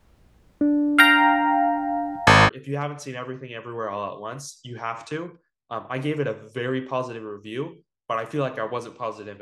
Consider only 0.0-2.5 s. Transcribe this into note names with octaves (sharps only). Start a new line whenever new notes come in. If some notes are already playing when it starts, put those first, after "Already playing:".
D4
F5 G5 A#5
G#1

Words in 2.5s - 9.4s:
If you haven't seen Everything Everywhere All at Once, you have to. Um, I gave it a very positive review, but I feel like I wasn't positive